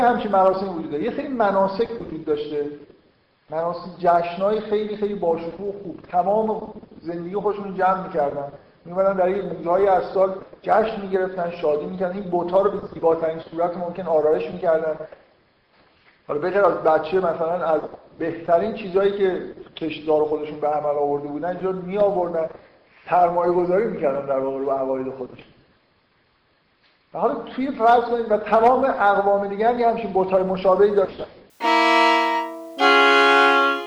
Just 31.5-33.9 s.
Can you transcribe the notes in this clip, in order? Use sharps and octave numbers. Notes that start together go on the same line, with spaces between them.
A#3 E4 A#5
C#4 F4 G#4 F#5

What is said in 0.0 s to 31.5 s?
همچین مراسم وجود داره. یه خیلی مناسک وجود داشته. مناسک جشنهای خیلی خیلی باشکوه و خوب. تمام زندگی خودشون جمع می‌کردن. میومدن در یه روزهای از سال جشن می‌گرفتن شادی می‌کردن. این بوتا رو به زیباترین صورت ممکن آرایش می‌کردن. حالا بغیر از بچه مثلا از بهترین چیزهایی که کشتار خودشون به عمل آورده بودن اینجا می آوردن سرمایه گذاری می‌کردن در واقع رو عقاید خودشون. و حالا توی فرض کنید و تمام اقوام دیگه هم همچین بوتای مشابهی داشتن.